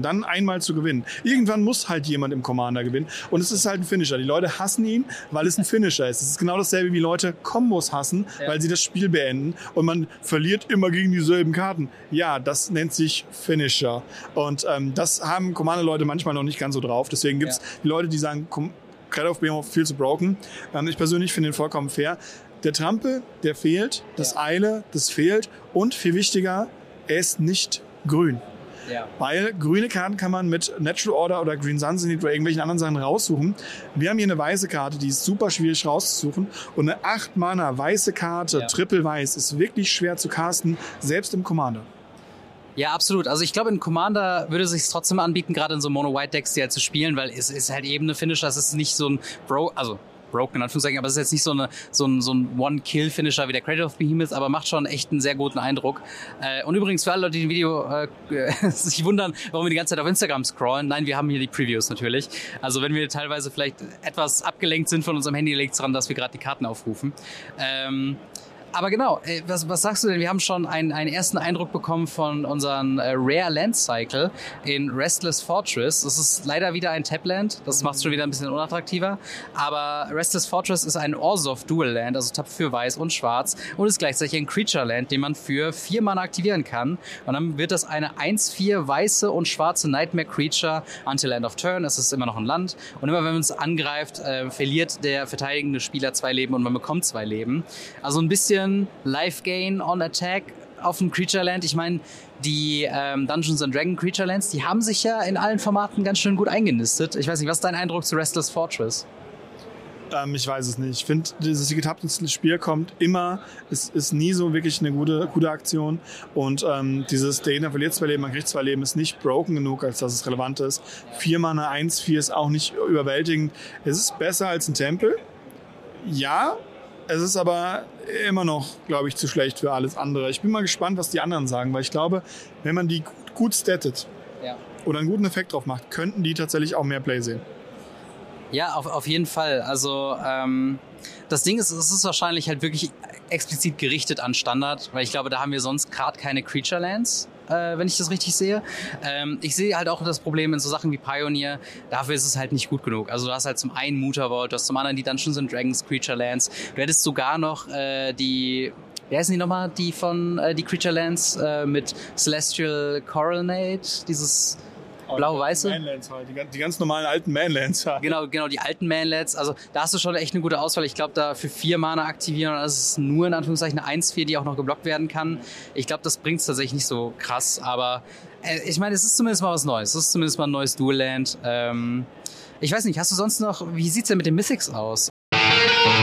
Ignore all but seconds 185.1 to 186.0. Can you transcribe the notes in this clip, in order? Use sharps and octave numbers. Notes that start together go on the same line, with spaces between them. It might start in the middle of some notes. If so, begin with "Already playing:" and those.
A2
A#3
A#4 B4
A2